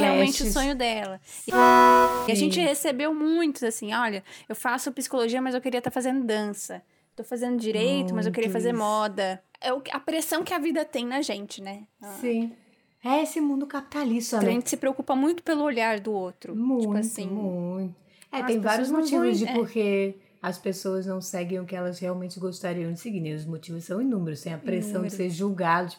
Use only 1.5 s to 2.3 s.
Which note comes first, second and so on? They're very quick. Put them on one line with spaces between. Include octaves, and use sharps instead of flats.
F#4 B3 B4 E5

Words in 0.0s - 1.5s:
realmente o sonho dela. Sim.